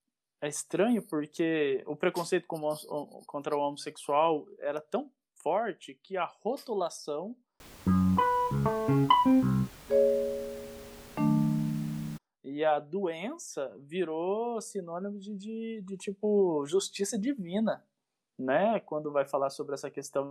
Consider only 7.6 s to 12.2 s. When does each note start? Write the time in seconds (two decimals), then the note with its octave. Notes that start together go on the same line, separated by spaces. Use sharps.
7.87 F#2
8.18 B4
8.51 C#2
8.66 A3
8.88 C#3
9.10 B5
9.26 C4
9.42 C2
9.88 A#3 G#4 C#5 D#5
11.17 D#3 F#3 A3 D4